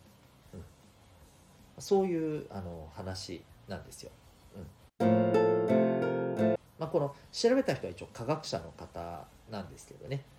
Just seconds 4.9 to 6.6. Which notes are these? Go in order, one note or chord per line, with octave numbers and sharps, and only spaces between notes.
A2 F3 A#3
A4
C3 F3 A3
A#4
A2 F3 A3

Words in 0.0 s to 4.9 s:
うん、そういうあの話なんですよ。うん